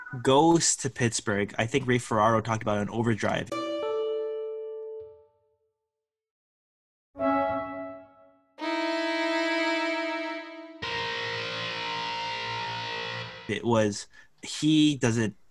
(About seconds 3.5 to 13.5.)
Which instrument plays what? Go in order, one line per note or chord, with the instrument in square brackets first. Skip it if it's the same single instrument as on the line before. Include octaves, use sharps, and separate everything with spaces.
[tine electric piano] E4 [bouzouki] D5
[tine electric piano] A4
[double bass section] C#4 [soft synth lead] E5
[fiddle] D#4 E4
[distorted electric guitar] A#4 C5